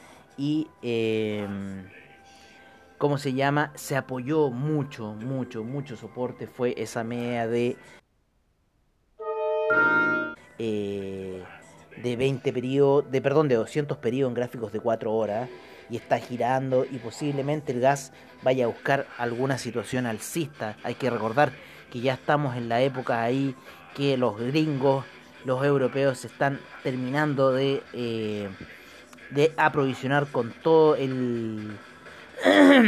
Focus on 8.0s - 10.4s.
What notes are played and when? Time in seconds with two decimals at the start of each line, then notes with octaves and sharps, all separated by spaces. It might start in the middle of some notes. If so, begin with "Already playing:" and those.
9.20 A4 D#5
9.70 A#1 B2 D#4 F6